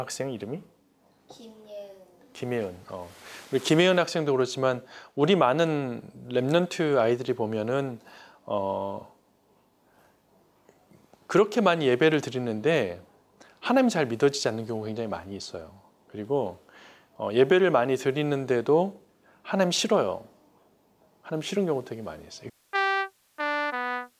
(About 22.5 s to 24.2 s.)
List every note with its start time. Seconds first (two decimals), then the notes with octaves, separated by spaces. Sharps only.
22.74 G4
23.39 D4
23.72 B3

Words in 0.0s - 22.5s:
학생 이름이? 김예은 김혜은. 어. 우리 김혜은 학생도 그렇지만 우리 많은 랩런트 아이들이 보면은 어, 그렇게 많이 예배를 드리는데 하나님이 잘 믿어지지 않는 경우가 굉장히 많이 있어요. 그리고 어, 예배를 많이 드리는데도 하나님 싫어요. 하나님 싫은 경우 되게 많이 있어요.